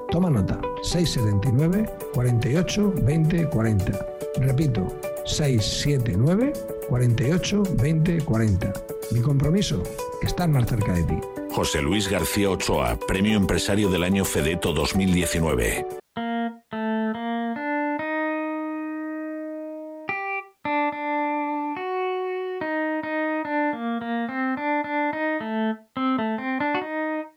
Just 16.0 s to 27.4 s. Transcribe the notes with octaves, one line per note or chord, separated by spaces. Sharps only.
A#3
A3
A#3
D4
D#4
G4
D4
D4
F#4
D#4
D#4
D4
A#3
A#3
C4
D4
D4
D#4
A3
C4
A3
C4
D4
F#4
D#4